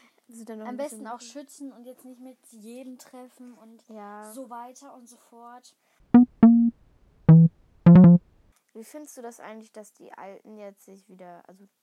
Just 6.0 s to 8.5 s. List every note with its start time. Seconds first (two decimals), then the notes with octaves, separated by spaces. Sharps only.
6.14 B3
6.43 A#3
7.29 E3
7.86 F3
7.95 F#3
8.04 F3